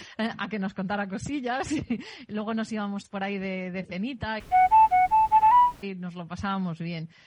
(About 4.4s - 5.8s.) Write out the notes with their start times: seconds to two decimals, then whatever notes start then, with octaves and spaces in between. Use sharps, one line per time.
4.52 F#5
4.71 A5
4.91 F#5
5.11 A5
5.31 A5
5.41 A5
5.51 B5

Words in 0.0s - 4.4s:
eh, a que nos contara cosillas y luego nos íbamos por ahí de, de cenita